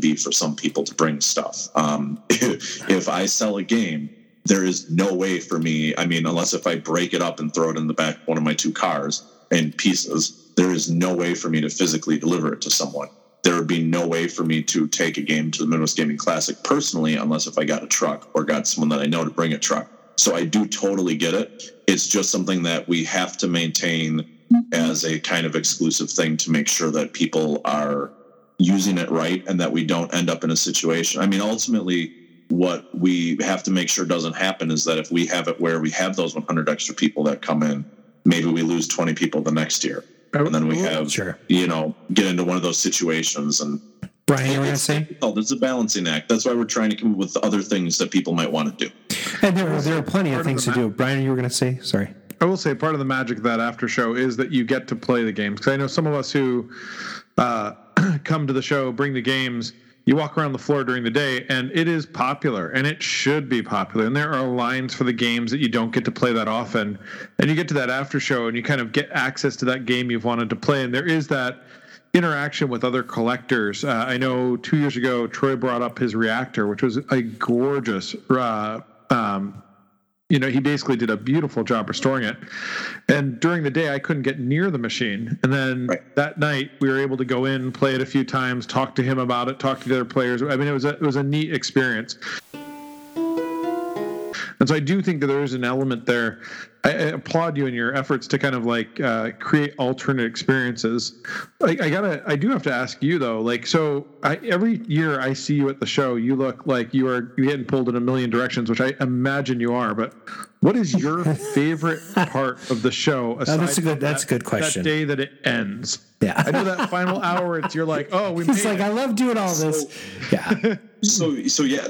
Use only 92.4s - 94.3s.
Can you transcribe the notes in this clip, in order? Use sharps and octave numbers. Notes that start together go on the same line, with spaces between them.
D4
E4
B4
F4
G#3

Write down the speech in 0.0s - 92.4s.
be for some people to bring stuff. Um, if I sell a game, there is no way for me. I mean, unless if I break it up and throw it in the back of one of my two cars in pieces, there is no way for me to physically deliver it to someone. There would be no way for me to take a game to the Midwest Gaming Classic personally, unless if I got a truck or got someone that I know to bring a truck. So I do totally get it. It's just something that we have to maintain as a kind of exclusive thing to make sure that people are using it right and that we don't end up in a situation. I mean, ultimately, what we have to make sure doesn't happen is that if we have it where we have those 100 extra people that come in, maybe we lose 20 people the next year. Oh, and then we have, Sure. you know, get into one of those situations. And Brian, you were going to say? Oh, It's a balancing act. That's why we're trying to come up with other things that people might want to do. And there, there are plenty of Part of things the to do. Brian, you were going to say? Sorry. I will say part of the magic of that after show is that you get to play the games. Because I know some of us who uh, come to the show, bring the games, you walk around the floor during the day, and it is popular, and it should be popular. And there are lines for the games that you don't get to play that often. And you get to that after show, and you kind of get access to that game you've wanted to play. And there is that interaction with other collectors. Uh, I know two years ago, Troy brought up his reactor, which was a gorgeous. Uh, um, you know, he basically did a beautiful job restoring it. And during the day, I couldn't get near the machine. And then Right. that night, we were able to go in, play it a few times, talk to him about it, talk to the other players. I mean, it was a, it was a neat experience.